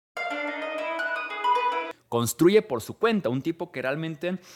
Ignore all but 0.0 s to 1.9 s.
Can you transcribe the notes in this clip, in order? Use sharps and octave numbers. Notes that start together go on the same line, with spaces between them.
F5
D4
D#4
D#5
E4
F#6
D#6
G#4
B5
B4
E4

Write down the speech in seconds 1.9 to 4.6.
construye por su cuenta, un tipo que realmente